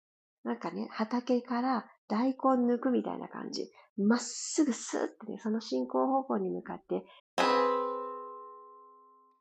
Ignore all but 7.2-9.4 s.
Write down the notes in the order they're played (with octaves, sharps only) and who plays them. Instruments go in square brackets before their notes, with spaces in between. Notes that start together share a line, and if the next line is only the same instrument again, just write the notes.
[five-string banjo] C4 G#4 B4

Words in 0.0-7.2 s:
なんかね、畑から大根抜くみたいな感じ。まっすぐスーってね、その進行方向に向かって